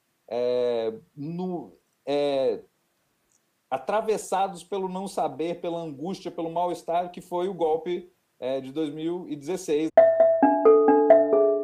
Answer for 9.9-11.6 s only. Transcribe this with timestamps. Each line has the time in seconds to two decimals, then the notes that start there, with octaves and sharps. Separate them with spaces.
9.97 E5
10.20 E5
10.43 D4
10.65 A4
10.88 D4
11.10 E5
11.33 G#4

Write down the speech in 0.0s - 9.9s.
é, no, é, atravessados pelo não saber, pela angústia, pelo mal-estar que foi o golpe é, de 2016